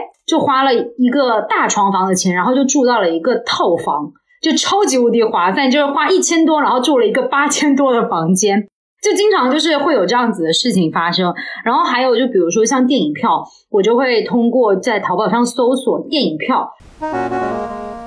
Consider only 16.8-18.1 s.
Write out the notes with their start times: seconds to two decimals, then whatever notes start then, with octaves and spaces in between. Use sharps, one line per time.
17.01 D#4
17.12 A#2 C#4 F#4
17.31 C#4 F#4
17.41 G#3 C#4
17.50 A#3
17.69 G#3